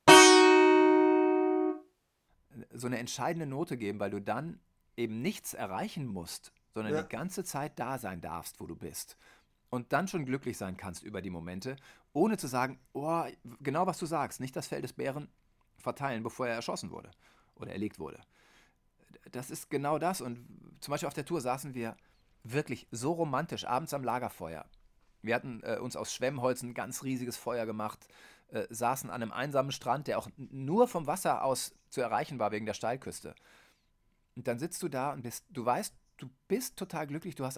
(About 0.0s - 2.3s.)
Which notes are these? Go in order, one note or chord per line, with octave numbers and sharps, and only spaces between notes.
D#4 F#4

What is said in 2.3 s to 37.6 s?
so eine entscheidende Note geben, weil du dann eben nichts erreichen musst, sondern ja. die ganze Zeit da sein darfst, wo du bist. Und dann schon glücklich sein kannst über die Momente, ohne zu sagen, oh, genau was du sagst, nicht das Fell des Bären verteilen, bevor er erschossen wurde oder erlegt wurde das ist genau das. Und zum Beispiel auf der Tour saßen wir wirklich so romantisch abends am Lagerfeuer. Wir hatten äh, uns aus Schwemmholz ein ganz riesiges Feuer gemacht, äh, saßen an einem einsamen Strand, der auch nur vom Wasser aus zu erreichen war wegen der Steilküste. Und dann sitzt du da und bist, du weißt, du bist total glücklich, du hast